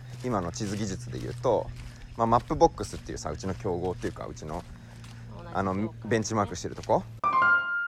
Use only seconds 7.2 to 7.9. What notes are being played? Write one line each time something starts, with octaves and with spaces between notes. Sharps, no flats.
D6
C6
F6